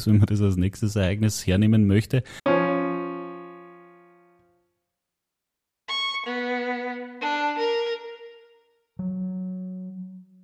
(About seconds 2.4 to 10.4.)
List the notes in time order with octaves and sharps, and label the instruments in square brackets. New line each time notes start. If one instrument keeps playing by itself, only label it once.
[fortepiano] F3 C#4
[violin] C#6
B3
D4
A#4
[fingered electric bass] F#3